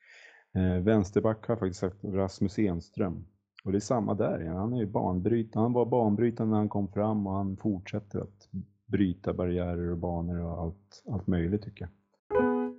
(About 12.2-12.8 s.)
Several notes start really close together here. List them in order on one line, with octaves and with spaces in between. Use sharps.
G#4 B4 B3